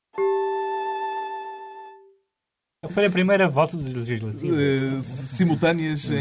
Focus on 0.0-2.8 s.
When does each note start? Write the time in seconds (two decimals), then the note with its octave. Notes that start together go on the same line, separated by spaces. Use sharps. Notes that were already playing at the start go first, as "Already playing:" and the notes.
0.18 G4 A5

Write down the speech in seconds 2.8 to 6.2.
Foi a primeira volta legislativa. Uh, simultâneas Exato.